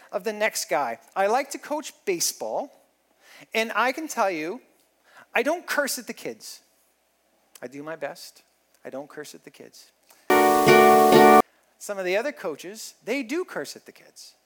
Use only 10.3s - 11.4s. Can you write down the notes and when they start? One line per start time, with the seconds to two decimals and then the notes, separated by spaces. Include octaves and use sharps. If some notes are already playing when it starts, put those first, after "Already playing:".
Already playing: A3 D4 F#4 A#4
10.66 A3 D4 F#4 A#4
11.12 A3 D4 F#4 A#4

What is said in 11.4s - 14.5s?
Some of the other coaches, they do curse at the kids.